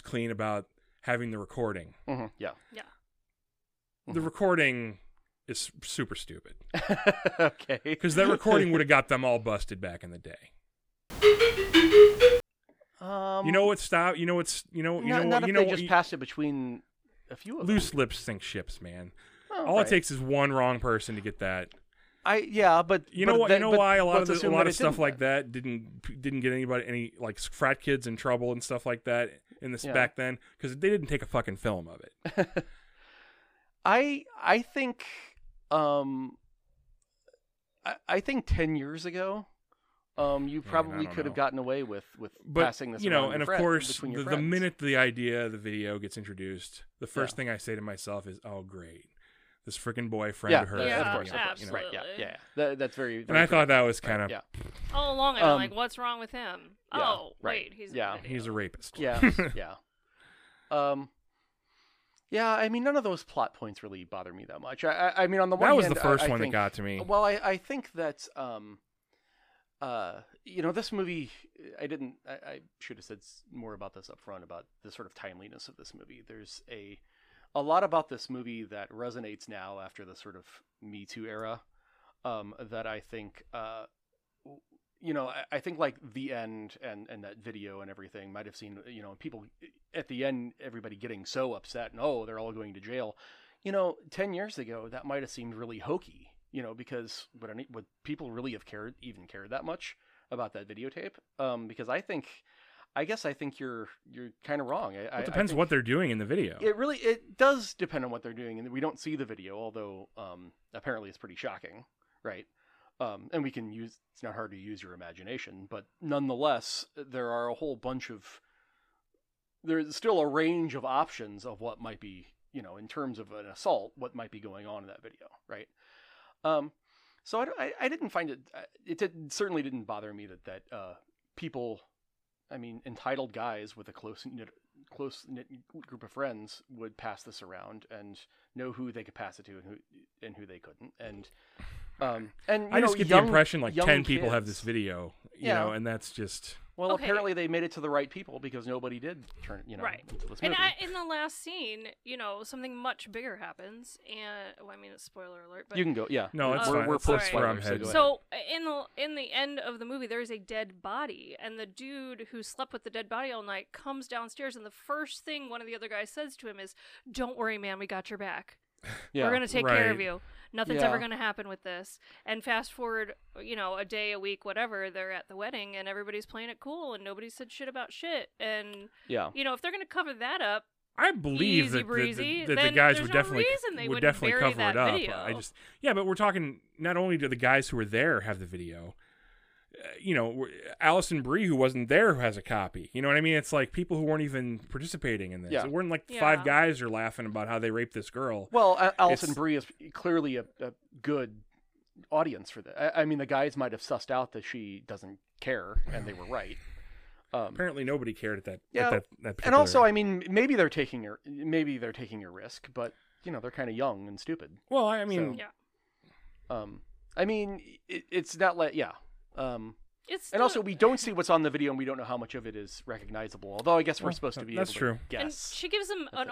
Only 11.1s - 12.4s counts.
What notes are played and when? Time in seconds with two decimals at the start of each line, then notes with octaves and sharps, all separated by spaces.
11.22 G#4
11.39 A#4
11.56 G4
11.74 E4
11.91 G#4
12.20 B4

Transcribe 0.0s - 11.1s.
clean about having the recording hmm Yeah. Yeah. The Mhm. recording is super stupid okay. because that recording would have got them all busted back in the day